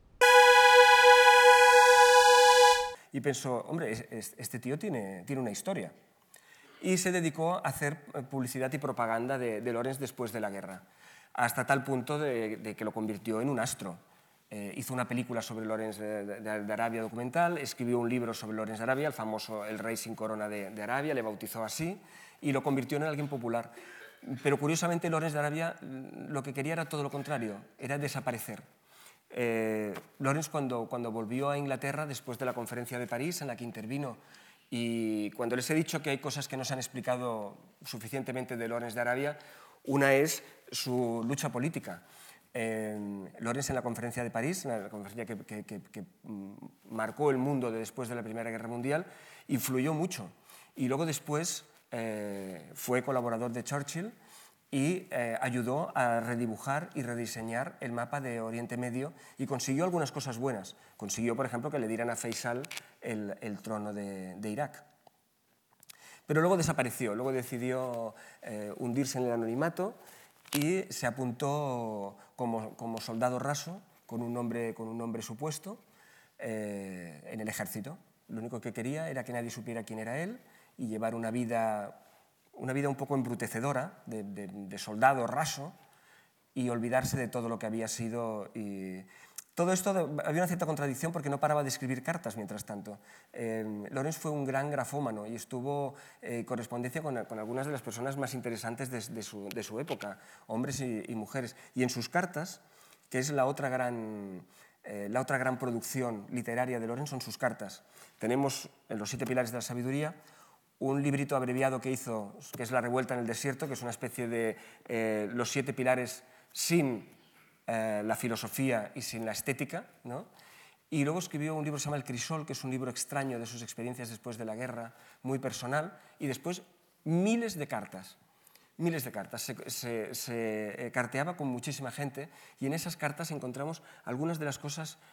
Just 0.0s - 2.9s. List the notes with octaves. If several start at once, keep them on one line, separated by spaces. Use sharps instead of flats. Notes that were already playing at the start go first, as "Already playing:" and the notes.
B4 G#5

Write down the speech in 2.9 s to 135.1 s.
y pensó, hombre, este tío tiene, tiene una historia. Y se dedicó a hacer eh, publicidad y propaganda de, de Lorenz después de la guerra, hasta tal punto de que lo convirtió en un astro. Eh, hizo una película sobre Lorenz de, Arabia documental, escribió un libro sobre Lorenz de Arabia, el famoso El Rey sin Corona de, Arabia, le bautizó así y lo convirtió en alguien popular. Pero curiosamente Lorenz de Arabia mm, lo que quería era todo lo contrario, era desaparecer. Eh, Lorenz cuando, cuando volvió a Inglaterra después de la conferencia de París en la que intervino y cuando les he dicho que hay cosas que no se han explicado suficientemente de Lorenz de Arabia, una es su lucha política. Lorenz en la conferencia de París, la conferencia que, mm, marcó el mundo después de la Primera Guerra Mundial, influyó mucho. Y luego después eh, fue colaborador de Churchill y eh, ayudó a redibujar y rediseñar el mapa de Oriente Medio y consiguió algunas cosas buenas. Consiguió, por ejemplo, que le dieran a Faisal el, trono de, Irak. Pero luego desapareció, luego decidió eh, hundirse en el anonimato y se apuntó como, como soldado raso, con un nombre, con un nombre supuesto, eh, en el ejército. Lo único que quería era que nadie supiera quién era él y llevar una vida, una vida un poco embrutecedora, de, soldado raso, y olvidarse de todo lo que había sido todo esto había una cierta contradicción porque no paraba de escribir cartas mientras tanto. Eh, Lorenz fue un gran grafómano y estuvo en correspondencia con, algunas de las personas más interesantes de, su, época, hombres y, y, mujeres. Y en sus cartas, que es la otra gran, la otra gran producción literaria de Lorenz, son sus cartas. Tenemos en Los siete pilares de la sabiduría un librito abreviado que hizo, que es La revuelta en el desierto, que es una especie de eh, los siete pilares sin eh, la filosofía y sin la estética. ¿no? Y luego escribió un libro que se llama El Crisol, que es un libro extraño de sus experiencias después de la guerra, muy personal, y después miles de cartas miles de cartas, se, eh, carteaba con muchísima gente y en esas cartas encontramos algunas de las cosas